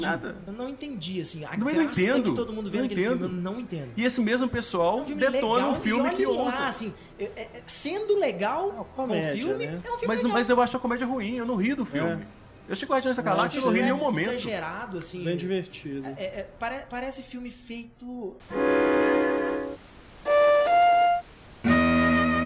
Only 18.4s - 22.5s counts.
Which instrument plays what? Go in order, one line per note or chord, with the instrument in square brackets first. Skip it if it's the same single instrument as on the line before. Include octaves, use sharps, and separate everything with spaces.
[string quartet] C#4 D#4 F4 F#4 G#4 B4
[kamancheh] D5
F5
[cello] E2 D#5